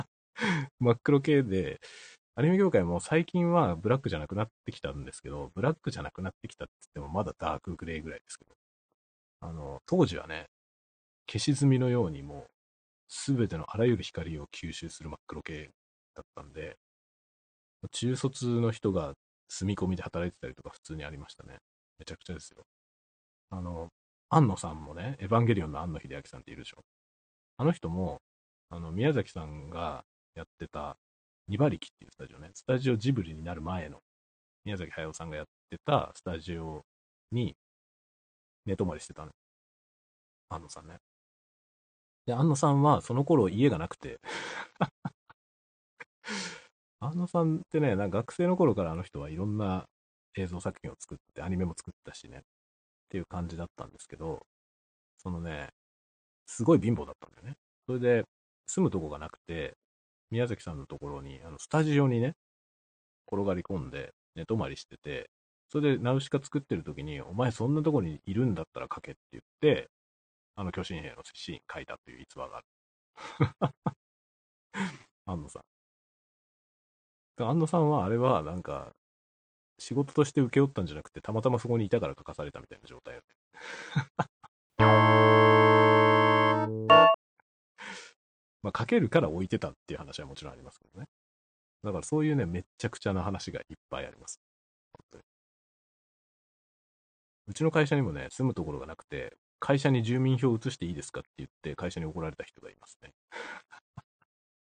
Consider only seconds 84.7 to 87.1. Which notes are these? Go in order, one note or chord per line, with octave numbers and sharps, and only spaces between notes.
A2 D#4 A4 C#5 C6
E3 D4 A#4 E5 A5 C#6 F7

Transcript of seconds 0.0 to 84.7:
真っ黒系で、アニメ業界も最近はブラックじゃなくなってきたんですけど、ブラックじゃなくなってきたって言ってもまだダークグレーぐらいですけど。あの、当時はね、消し済みのようにもう、すべてのあらゆる光を吸収する真っ黒系だったんで、中卒の人が住み込みで働いてたりとか普通にありましたね。めちゃくちゃですよ。あの、安野さんもね、エヴァンゲリオンの安野秀明さんっているでしょ。あの人も、あの、宮崎さんがやってた、二馬力っていうスタジオね、スタジオジブリになる前の、宮崎駿さんがやってたスタジオに、寝泊まりしてたの。安野さんね。で、安野さんはその頃家がなくて安野さんってね、なんか学生の頃からあの人はいろんな映像作品を作って、アニメも作ったしね、っていう感じだったんですけど、そのね、すごい貧乏だったんだよね。それで、住むとこがなくて、宮崎さんのところに、あの、スタジオにね、転がり込んで、寝泊まりしてて、それでナウシカ作ってる時に、お前そんなとこにいるんだったら書けって言って、あの巨神兵のシーン書いたっていう逸話がある。安野さん。安野さんはあれはなんか、仕事として請け負ったんじゃなくて、たまたまそこにいたから書かされたみたいな状態だ